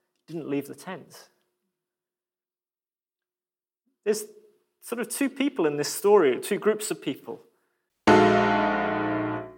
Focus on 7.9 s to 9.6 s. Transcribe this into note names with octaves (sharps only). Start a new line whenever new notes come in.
A#1 G#3 D#4 F#4 A4 F5